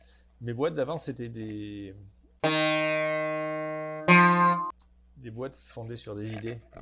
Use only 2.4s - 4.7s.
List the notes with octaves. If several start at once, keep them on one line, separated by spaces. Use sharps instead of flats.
D#3
F3